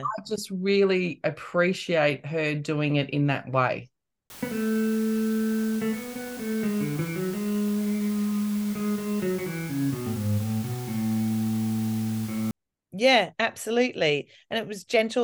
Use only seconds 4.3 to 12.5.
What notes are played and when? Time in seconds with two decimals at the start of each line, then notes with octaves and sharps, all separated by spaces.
4.43 B3
4.51 A3
5.82 A3
5.92 B3
6.16 B3
6.39 A3
6.63 G#3
6.81 D3
6.99 E3
7.16 F#3
7.33 G#3
8.75 G#3
8.98 G#3
9.22 F#3
9.38 F#3
9.46 E3
9.69 C#3
9.93 B2
10.06 A2
10.16 G#2
10.40 A2
10.64 B2
10.87 A2
12.28 A2